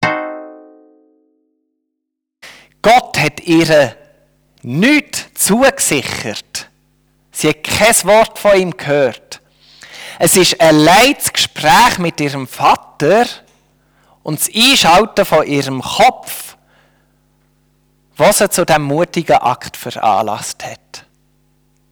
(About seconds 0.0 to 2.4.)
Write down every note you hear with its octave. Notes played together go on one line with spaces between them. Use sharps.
C4 D#4 F#4 A4 C5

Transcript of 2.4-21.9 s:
Gott hat ihr nichts zugesichert. Sie hat kein Wort von ihm gehört. Es ist ein leides Gespräch mit ihrem Vater und das Einschalten von ihrem Kopf, was sie zu diesem mutigen Akt veranlasst hat.